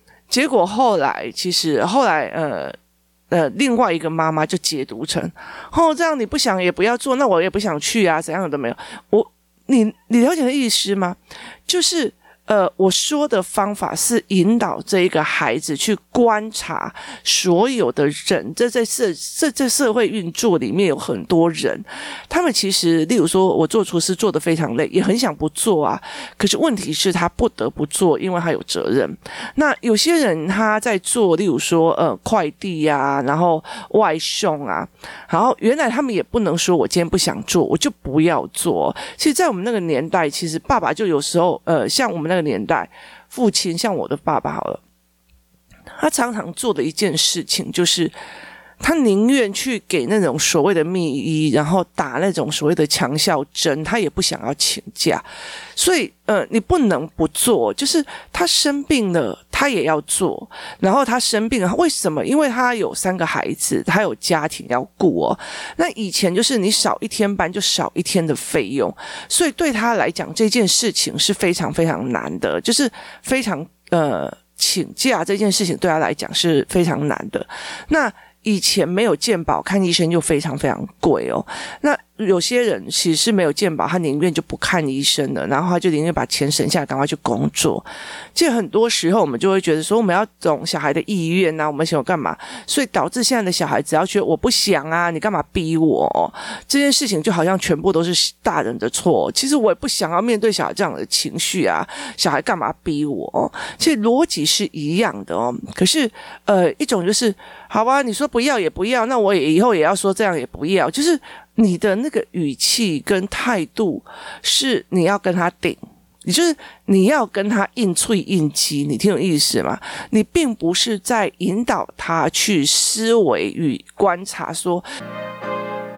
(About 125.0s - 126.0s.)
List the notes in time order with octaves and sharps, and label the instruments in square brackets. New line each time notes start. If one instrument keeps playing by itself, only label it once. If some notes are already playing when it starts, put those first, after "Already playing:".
Already playing: [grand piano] A#2 F3 G#3 D4
[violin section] C5 D#5
[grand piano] A#2 F3 G#3 D4 [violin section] G#4 C5